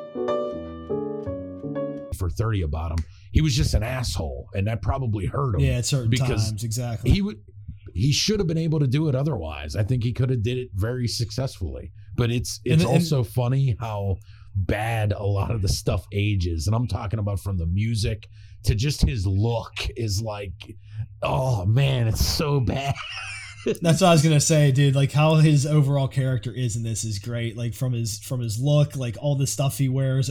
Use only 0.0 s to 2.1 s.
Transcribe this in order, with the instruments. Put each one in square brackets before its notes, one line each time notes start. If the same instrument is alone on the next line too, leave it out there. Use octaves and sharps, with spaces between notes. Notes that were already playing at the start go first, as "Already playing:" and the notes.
Already playing: [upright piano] D5
[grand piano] B3 F#4 A4
[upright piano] D5
[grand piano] E2
D3 A3 D4 G#4
[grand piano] F#2 [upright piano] C#5
[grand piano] D3 A3 C#4
[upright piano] C#5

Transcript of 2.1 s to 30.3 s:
for 30 about him, he was just an asshole and that probably hurt him. Yeah, at certain because times, exactly. He would he should have been able to do it otherwise. I think he could have did it very successfully. But it's it's And- and- also funny how bad a lot of the stuff ages. And I'm talking about from the music to just his look is like oh man, it's so bad. That's what I was gonna say, dude. Like how his overall character is in this is great. Like from his from his look, like all the stuff he wears.